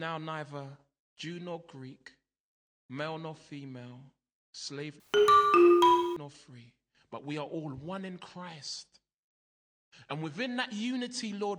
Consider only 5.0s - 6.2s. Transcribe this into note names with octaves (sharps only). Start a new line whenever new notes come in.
G#4
D6
F4
B5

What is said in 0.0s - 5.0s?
now neither Jew nor Greek, male nor female, slave